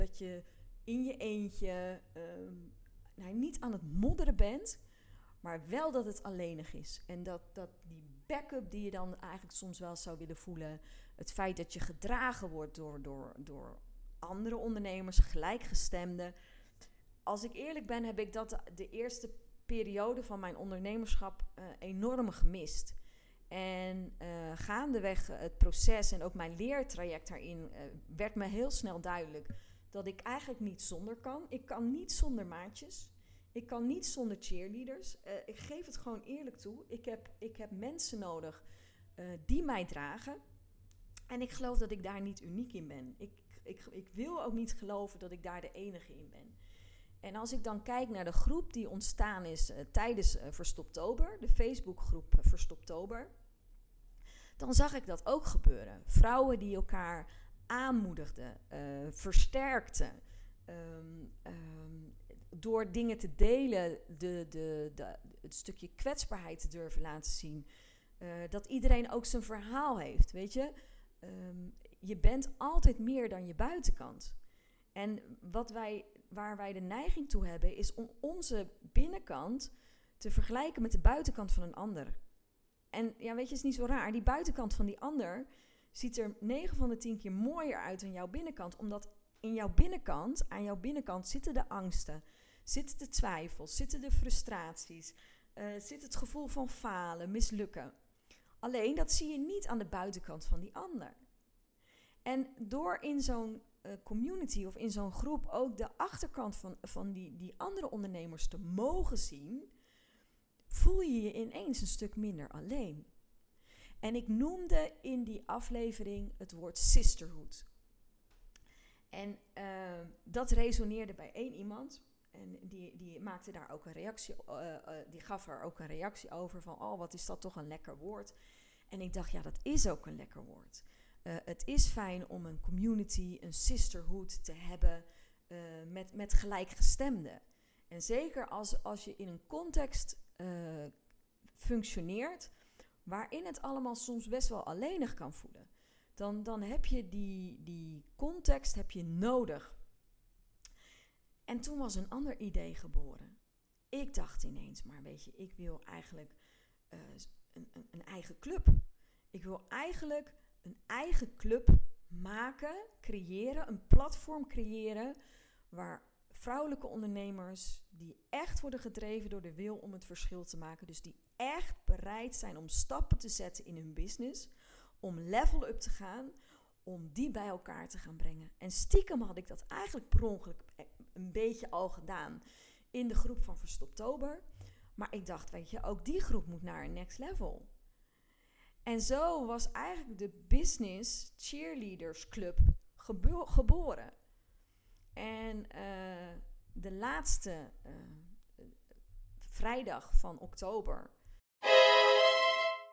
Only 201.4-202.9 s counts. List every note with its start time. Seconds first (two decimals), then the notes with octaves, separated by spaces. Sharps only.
201.63 G#4 C5 D#5 E5 B5
202.17 E5 C6